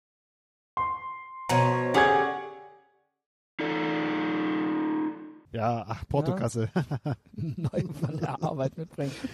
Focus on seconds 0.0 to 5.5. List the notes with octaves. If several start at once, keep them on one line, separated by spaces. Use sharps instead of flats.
C6
B2 F3 C#5 A#5
D3 C#4 G4 G#4 F#5 G#6
D#4 F4 A4 D5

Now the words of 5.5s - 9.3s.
Ja, ach, Portokasse. Neue von der Arbeit mitbringen.